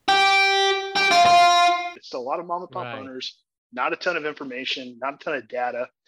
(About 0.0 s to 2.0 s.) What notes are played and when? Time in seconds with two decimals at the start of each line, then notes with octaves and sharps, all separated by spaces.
0.08 G4
0.96 G4
1.11 F4
1.26 F4